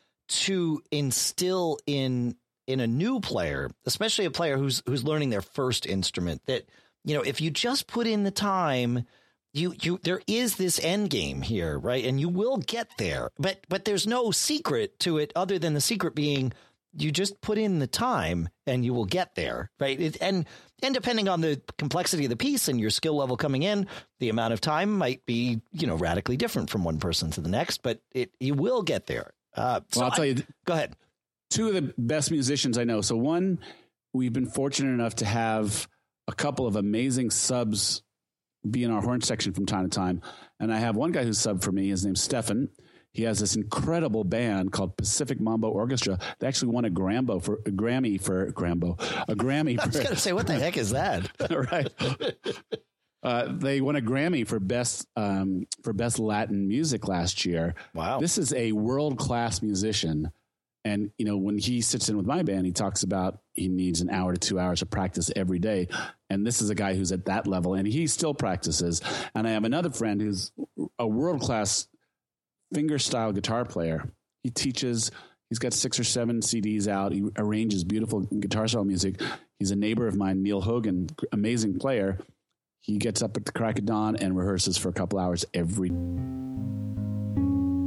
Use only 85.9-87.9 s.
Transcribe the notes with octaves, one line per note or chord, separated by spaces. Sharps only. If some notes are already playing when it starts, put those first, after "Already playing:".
Already playing: F2 C4
C3
G#2
G#2
F2 C#4